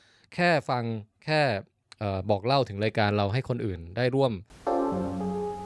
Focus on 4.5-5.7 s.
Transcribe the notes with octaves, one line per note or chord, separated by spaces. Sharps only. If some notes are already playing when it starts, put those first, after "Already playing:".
C#4 F4 G4 A4 C5 D5
F#2
G#4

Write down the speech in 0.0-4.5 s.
แค่ฟังแค่บอกเล่าถึงรายการเราให้คนอื่น ได้ร่วม